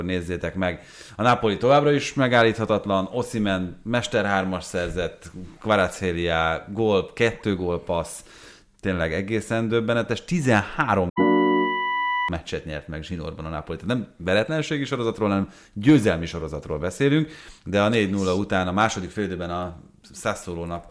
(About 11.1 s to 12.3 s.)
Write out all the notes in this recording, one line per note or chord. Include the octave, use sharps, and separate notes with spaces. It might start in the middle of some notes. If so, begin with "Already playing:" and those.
F#3 A#3 D4 B5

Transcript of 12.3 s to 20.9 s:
meccset nyert meg zsinórban a Napoli. Tehát nem veretlenségi sorozatról, hanem győzelmi sorozatról beszélünk, de a 4-0 után a második félidőben a Sassuolo-nak